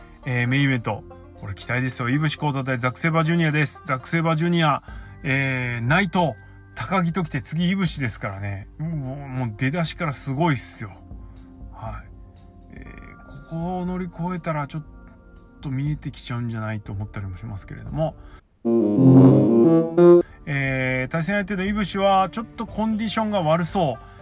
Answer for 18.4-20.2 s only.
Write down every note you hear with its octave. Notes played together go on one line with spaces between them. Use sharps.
A#2
G#2
F2 C3
F#2
G#2
A#2
E3
F3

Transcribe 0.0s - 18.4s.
えー、メインイベント。これ期待ですよ。いぶしコータ対ザクセバジュニアです。ザクセバジュニア、えー、内藤、高木と来て次いぶしですからね。もう、出だしからすごいっすよ。はい。えーここを乗り越えたらちょっと見えてきちゃうんじゃないと思ったりもしますけれども、